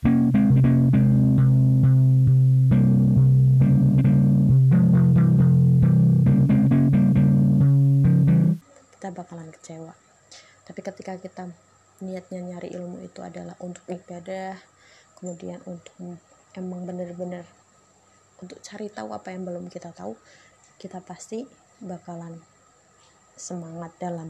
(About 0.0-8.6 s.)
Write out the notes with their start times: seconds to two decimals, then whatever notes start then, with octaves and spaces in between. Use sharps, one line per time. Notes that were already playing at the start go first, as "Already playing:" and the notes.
0.04 C3 A#3 C#4
0.34 G#3 C4
0.50 C3
0.56 C4
0.64 A#3 C#4
0.93 C3 G#3 C4
1.38 C3
1.83 C3
2.27 C3
2.71 C3 G3 A#3
3.16 C3
3.60 C#3 G3 A#3
3.98 C4
4.04 C#3 G3 A#3
4.49 C3
4.71 F3 G#3
4.93 C3 F3
5.16 E3 G3
5.38 C3 F3
5.82 C3 E3 G3
6.26 C#3 G3 A#3
6.49 G#3 C4
6.71 C#3 A#3 C#4
6.93 G3 A#3
7.15 C#3 G3 A#3
7.60 C#3
8.04 C#3 F3
8.27 E3 G3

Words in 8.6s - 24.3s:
Kita bakalan kecewa. Tapi ketika kita niatnya nyari ilmu itu adalah untuk ibadah kemudian untuk emang bener-bener untuk cari tahu apa yang belum kita tahu kita pasti bakalan semangat dalam